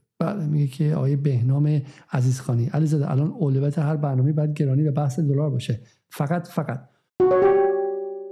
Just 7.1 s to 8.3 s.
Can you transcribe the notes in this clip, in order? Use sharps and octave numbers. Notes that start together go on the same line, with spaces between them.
F#4
C#5
G4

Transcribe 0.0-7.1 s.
بله میگه که آیه بهنام عزیزخانی علیزاده الان اولویت هر برنامه باید گرانی به بحث دلار باشه. فقط فقط.